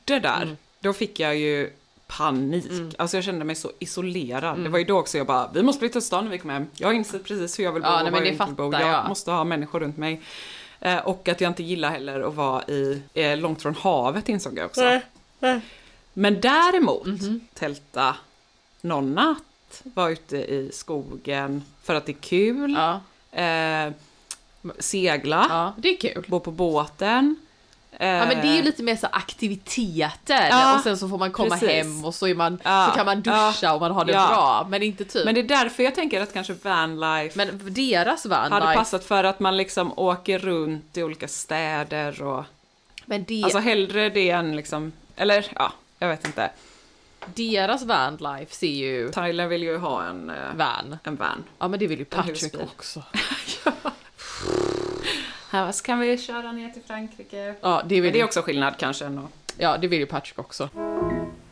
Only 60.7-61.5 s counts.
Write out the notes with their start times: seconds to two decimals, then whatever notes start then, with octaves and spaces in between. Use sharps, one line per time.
60.75 G#3 E4
60.97 A1 F4
61.10 A#1 E2 A#6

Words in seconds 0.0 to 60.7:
där, då fick jag ju panik. Alltså jag kände mig så isolerad. Mm. Det var ju då också jag bara, vi måste flytta till stan när vi kommer hem. Jag har insett precis hur jag vill bo Ja, och nej, var jag inte vill bo. Jag jag. måste ha människor runt mig. Eh, och att jag inte gillar heller att vara i, eh, långt från havet insåg jag också. Men däremot, Mhm. tälta någon natt, vara ute i skogen för att det är kul, Ja, eh, segla, ja, det är kul. bo på båten. Eh, Ja men det är ju lite mer så aktiviteter Ja, och sen så får man komma precis. hem och så, är man, Ja, så kan man duscha ja, och man har det bra. Men inte typ. Men det är därför jag tänker att kanske vanlife Men deras hade vanlife. passat för att man liksom åker runt i olika städer och... Men det, Alltså hellre det än liksom... Eller ja, jag vet inte. deras vanlife ser ju Tyler vill ju ha en, eh, van. en van. Ja men det vill ju Patrick också. Här, så kan vi köra ner till Frankrike. Ja det Men vill det är också skillnad kanske än att, ja, det vill ju Patrick också.